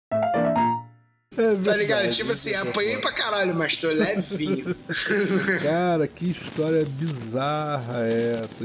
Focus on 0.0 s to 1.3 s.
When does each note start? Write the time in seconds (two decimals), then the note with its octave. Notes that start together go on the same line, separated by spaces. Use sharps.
0.11 A2 E5
0.22 F5
0.34 E3 A#3 D4 D5
0.45 E5
0.56 A#2 A#5